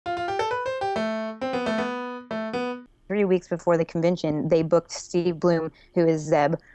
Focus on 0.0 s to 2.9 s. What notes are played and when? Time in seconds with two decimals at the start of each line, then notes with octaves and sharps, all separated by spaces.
0.06 F4
0.17 F4
0.28 G4
0.39 A4
0.51 B4
0.66 C5
0.81 G4
0.96 A3
1.41 C4
1.53 B3
1.66 A3
1.78 B3
2.31 A3
2.53 B3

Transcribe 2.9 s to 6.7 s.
three weeks before the convention, they booked Steve Blum, who is Zeb.